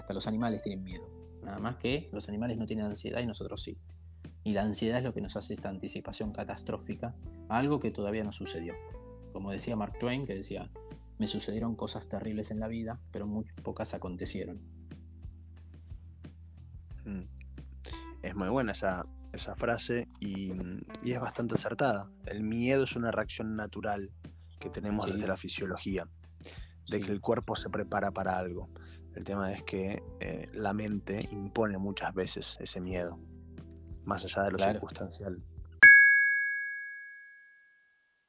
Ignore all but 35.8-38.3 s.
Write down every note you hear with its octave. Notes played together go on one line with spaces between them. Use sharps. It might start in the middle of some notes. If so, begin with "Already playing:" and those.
G#6 C#7